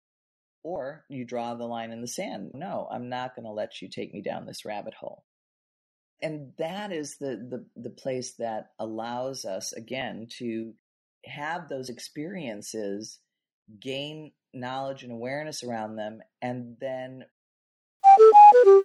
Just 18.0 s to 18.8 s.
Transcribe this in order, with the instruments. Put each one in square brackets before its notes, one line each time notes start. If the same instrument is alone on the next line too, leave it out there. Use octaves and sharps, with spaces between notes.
[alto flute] G5
A4
G#5
B4
G4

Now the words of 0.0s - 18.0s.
Or you draw the line in the sand. No, I'm not going to let you take me down this rabbit hole. And that is the, the the place that allows us again to have those experiences, gain knowledge and awareness around them, and then